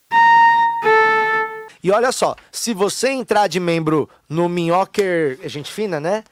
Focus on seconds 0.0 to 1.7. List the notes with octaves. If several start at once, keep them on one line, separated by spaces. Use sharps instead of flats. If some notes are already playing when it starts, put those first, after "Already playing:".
A#5
A4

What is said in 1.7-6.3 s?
E olha só, se você entrar de membro no Minhocker Gente Fina, né?